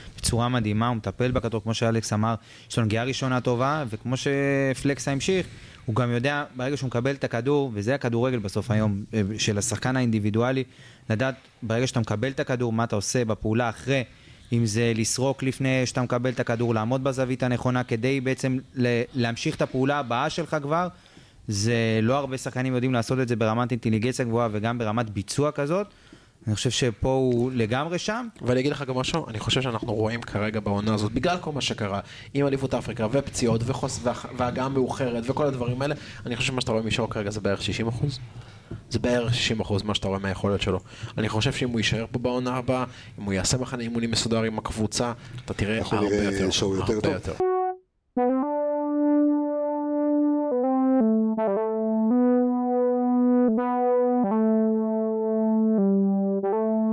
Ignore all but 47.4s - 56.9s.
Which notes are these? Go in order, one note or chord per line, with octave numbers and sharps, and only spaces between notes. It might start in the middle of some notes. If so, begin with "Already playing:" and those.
Already playing: F#4
B3
C4
D4
B3
C4
A3
A3
G3
A3
B3
A3
B3
G3
A3
G3
G3
A3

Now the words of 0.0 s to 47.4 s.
בצורה מדהימה, הוא מטפל בכדור, כמו שאלכס אמר, יש לו נגיעה ראשונה טובה, וכמו שפלקסה המשיך, הוא גם יודע, ברגע שהוא מקבל את הכדור, וזה הכדורגל בסוף היום, של השחקן האינדיבידואלי, לדעת ברגע שאתה מקבל את הכדור, מה אתה עושה בפעולה אחרי. אם זה לסרוק לפני שאתה מקבל את הכדור, לעמוד בזווית הנכונה כדי בעצם להמשיך את הפעולה הבאה שלך כבר, זה לא הרבה שחקנים יודעים לעשות את זה ברמת אינטליגנציה גבוהה וגם ברמת ביצוע כזאת. אני חושב שפה הוא לגמרי שם. ואני אגיד לך גם משהו, אני חושב שאנחנו רואים כרגע בעונה הזאת, בגלל כל מה שקרה, עם אליפות אפריקה ופציעות וחוס, והגעה מאוחרת וכל הדברים האלה, אני חושב שמה שאתה רואה משור כרגע זה בערך 60 אחוז. זה בערך 60 אחוז מה שאתה רואה מהיכולת שלו. אני חושב שאם הוא יישאר פה בעונה הבאה, אם הוא יעשה מחנה אימונים מסודר עם הקבוצה, אתה תראה הרבה יותר. שואו יותר הרבה טוב.